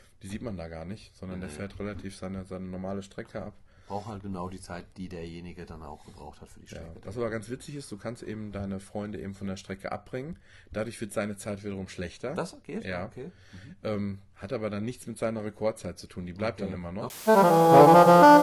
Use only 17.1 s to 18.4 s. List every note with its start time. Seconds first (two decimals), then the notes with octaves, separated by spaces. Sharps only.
17.27 A3
17.35 G3
17.42 F3
17.49 E3
17.71 C#3
17.78 D3
17.86 E3
17.93 F3
18.07 F3
18.22 D4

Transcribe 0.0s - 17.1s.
die sieht man da gar nicht, sondern der Nee. fährt relativ seine, seine normale Strecke ab. Braucht halt genau die Zeit, die derjenige dann auch gebraucht hat für die Ja. Strecke. Was aber ganz witzig ist, du kannst eben deine Freunde eben von der Strecke abbringen. Dadurch wird seine Zeit wiederum schlechter. Das geht? Ja. Okay. Ähm, hat aber dann nichts mit seiner Rekordzeit zu tun. Die bleibt Okay. dann immer noch.